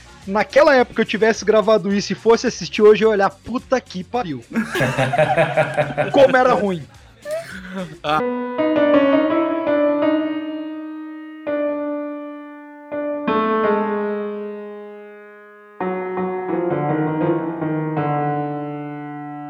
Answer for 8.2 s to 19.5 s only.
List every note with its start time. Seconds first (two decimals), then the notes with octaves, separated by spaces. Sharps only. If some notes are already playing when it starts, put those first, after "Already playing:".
Already playing: B3
8.58 D#4
8.76 D4
8.94 C#4
9.12 D#4
9.30 E4
9.67 D4
10.02 D#4
11.47 D4
12.92 D4
13.27 A3
13.63 G#3
15.80 F#3
16.17 F#3
16.48 E3
16.52 F3
16.70 D3
16.89 D#3
17.07 D#3
17.21 F3
17.25 E3
17.61 D#3
17.97 D3